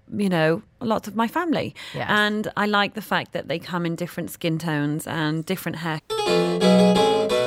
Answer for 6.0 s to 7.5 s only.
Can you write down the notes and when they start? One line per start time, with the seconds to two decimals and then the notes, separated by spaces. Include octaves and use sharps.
6.10 A4
6.18 G#4
6.26 F2 E3 A3 F4
6.61 B1 B2 B3 E4 G#4
6.79 G#4
6.95 A1 A2 G#3 C4 G#4
7.30 B2 A3 B4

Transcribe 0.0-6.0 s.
you know, lots of my family. Yes. And I like the fact that they come in different skin tones and different hair